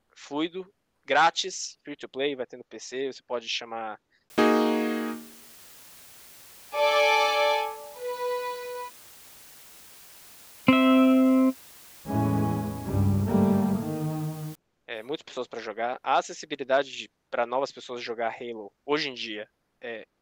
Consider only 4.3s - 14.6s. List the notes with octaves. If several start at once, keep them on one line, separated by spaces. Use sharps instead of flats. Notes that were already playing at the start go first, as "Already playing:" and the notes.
A#3 D#4 F#4 G#4
A4 D5 G#5 D6
B4
C4 E5
E2 A2 E3 G#3 C#4
C#2 G2 G3
G1 G#2 G3 A3 A#3
D#3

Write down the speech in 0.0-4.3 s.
fluido, grátis, free to play, vai ter no PC, você pode chamar